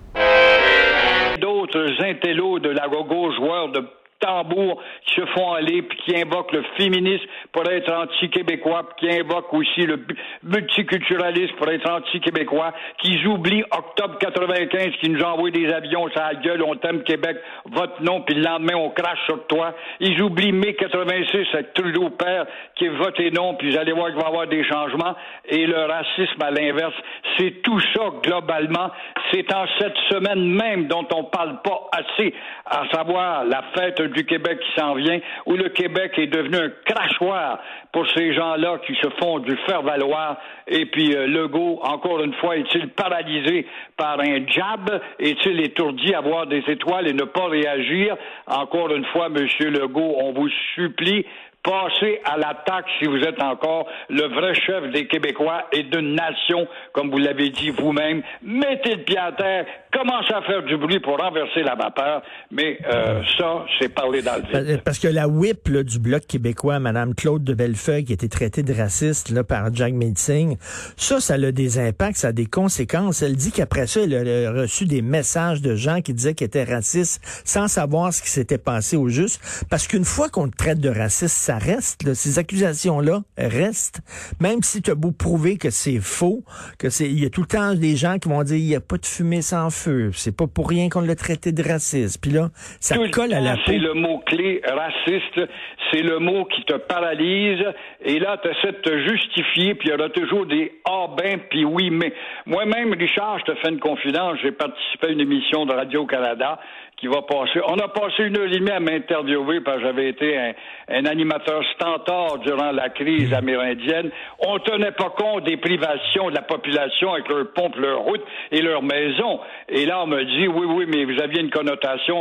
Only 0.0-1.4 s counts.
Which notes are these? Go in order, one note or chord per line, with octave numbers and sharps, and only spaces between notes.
D#3 G#3 A#3 E4 C5
A#3 C4 D4 G4 A#4 B4
G#2 B2 F#3